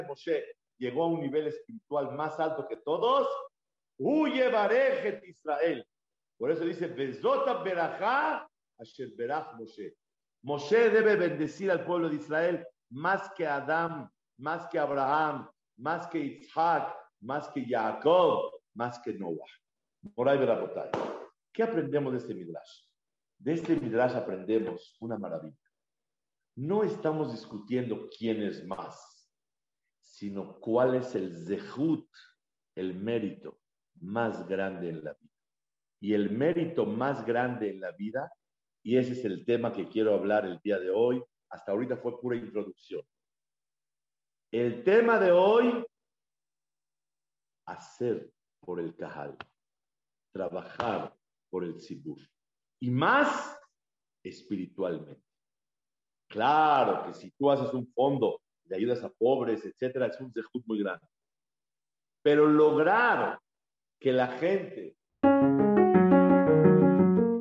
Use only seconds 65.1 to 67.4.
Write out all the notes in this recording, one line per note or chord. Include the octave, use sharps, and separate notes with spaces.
C#4
C#3
G#3
F#4
F#3
C#4
C#4
D#3
F#3
C#4
F#3
A#3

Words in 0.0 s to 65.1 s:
Moshe llegó a un nivel espiritual más alto que todos, huye Barejet Israel. Por eso dice, Bezota Berajá, Asher Berach Moshe. Moshe debe bendecir al pueblo de Israel más que Adam, más que Abraham, más que Isaac, más que Jacob, más que Noah. Ahí verá ¿Qué aprendemos de este Midrash? De este Midrash aprendemos una maravilla. No estamos discutiendo quién es más, sino cuál es el zehut, el mérito más grande en la vida. Y el mérito más grande en la vida, y ese es el tema que quiero hablar el día de hoy, hasta ahorita fue pura introducción. El tema de hoy, hacer por el cajal, trabajar por el sibur, y más espiritualmente. Claro que si tú haces un fondo de ayudas a pobres, etcétera, es un zehut muy grande. Pero lograr que la gente